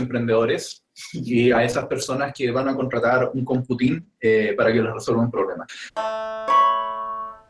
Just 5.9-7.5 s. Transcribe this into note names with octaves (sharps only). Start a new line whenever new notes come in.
A3
C#5 B5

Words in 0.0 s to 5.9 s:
emprendedores y a esas personas que van a contratar un computín eh, para que les resuelva un problema.